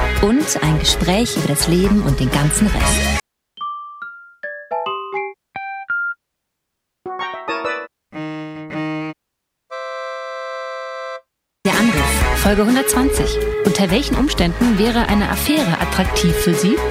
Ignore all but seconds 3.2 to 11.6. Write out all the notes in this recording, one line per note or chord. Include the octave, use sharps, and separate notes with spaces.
D6 G7
F6
D5 G#6 A6
B4 E5 G#5 A5
G4 C6 D#6 E7 F#7
G4 G#5 C7 D7
G5
F6
F#4
G5 A#5 C#6
E5
E4 A#4 C#5 A5 A#5 D#6
B4 D5 D#6 E6
D#3
D#3
C5 E5 D6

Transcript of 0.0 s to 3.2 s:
und ein Gespräch über das Leben und den ganzen Rest.